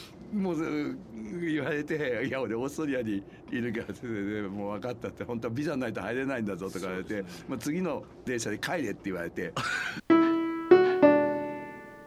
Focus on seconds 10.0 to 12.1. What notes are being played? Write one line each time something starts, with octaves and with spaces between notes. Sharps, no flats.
E4
F#4
D4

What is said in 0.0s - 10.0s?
もう言われて「いや俺オーストリアにいるから」もう分かった」って「本当はビザないと入れないんだぞ」とか言われて、ね、まあ、次の電車で帰れって言われて